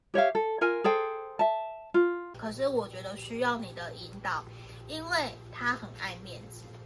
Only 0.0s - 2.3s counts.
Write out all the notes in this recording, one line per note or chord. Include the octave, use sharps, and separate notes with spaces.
G4 C#5 E5 F5
A4
F4 A#4 G#5
G#4 A4 C5 G5
E5 A5
F4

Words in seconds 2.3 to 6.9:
可是我觉得需要你的引导，因为他很爱面子，